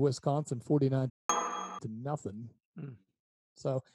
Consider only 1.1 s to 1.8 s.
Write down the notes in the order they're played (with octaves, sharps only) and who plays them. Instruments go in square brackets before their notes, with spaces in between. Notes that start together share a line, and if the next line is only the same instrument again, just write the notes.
[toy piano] D6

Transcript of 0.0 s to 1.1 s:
Wisconsin forty nine